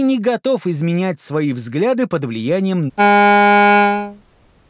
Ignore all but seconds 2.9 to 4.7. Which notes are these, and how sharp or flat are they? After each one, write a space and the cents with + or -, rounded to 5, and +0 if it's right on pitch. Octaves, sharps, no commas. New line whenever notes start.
G#3 -25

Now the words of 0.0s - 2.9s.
не готов изменять свои взгляды под влиянием